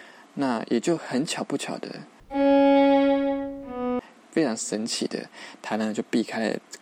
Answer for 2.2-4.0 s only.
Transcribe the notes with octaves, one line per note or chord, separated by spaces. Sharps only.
C#4
B3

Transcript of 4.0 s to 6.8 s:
非常神奇的，他呢就避开了